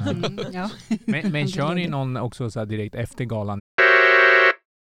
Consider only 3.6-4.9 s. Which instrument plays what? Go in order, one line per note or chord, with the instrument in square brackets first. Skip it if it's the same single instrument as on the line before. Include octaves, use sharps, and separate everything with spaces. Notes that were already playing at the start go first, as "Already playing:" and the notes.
[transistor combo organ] F#4 G4 A#4 C5 C#5 E5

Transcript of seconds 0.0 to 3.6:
Mm, ja. men, men kör ni någon också så här direkt efter galan?